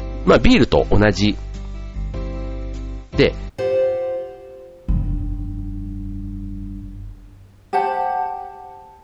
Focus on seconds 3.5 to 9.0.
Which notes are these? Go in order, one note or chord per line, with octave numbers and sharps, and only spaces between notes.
F4 G4 C5 F#5
F1 G2
G4 C5 F#5 A5